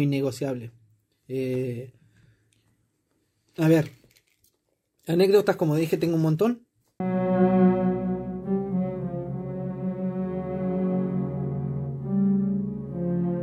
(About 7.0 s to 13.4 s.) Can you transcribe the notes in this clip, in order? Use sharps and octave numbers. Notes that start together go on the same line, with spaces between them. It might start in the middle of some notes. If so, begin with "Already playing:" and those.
Already playing: C2 B2 F#3
C#2 C3 G3
F#3
F3
F#3
D#2 C#3
D2 C#3 G3
F3